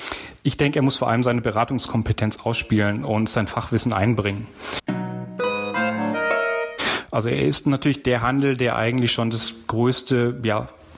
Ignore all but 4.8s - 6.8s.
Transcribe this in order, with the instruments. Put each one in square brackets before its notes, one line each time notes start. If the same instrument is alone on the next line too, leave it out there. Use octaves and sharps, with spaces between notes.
[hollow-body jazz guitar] B2 F#3 D#4
[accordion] G#2 D#6 [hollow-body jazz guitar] B4 B5
[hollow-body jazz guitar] A2 B5 [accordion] C5 F5
[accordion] D3 F#3
A#4 D#5
[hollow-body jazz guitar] C#5 E5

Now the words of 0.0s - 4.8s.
Ich denke, er muss vor allem seine Beratungskompetenz ausspielen und sein Fachwissen einbringen.